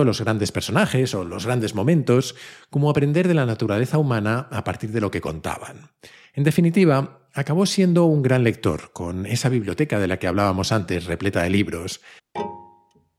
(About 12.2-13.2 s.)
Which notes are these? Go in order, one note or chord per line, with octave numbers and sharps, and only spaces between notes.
F2 G#2 G3 G#5 A#5